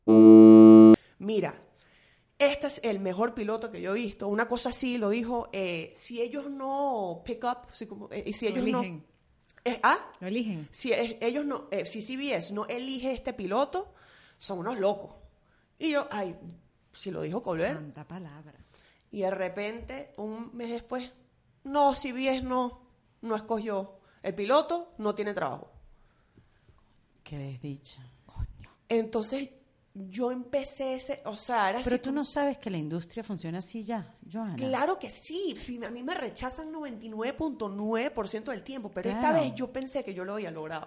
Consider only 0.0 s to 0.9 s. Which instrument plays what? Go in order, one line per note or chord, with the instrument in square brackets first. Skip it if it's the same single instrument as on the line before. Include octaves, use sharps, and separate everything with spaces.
[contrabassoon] A2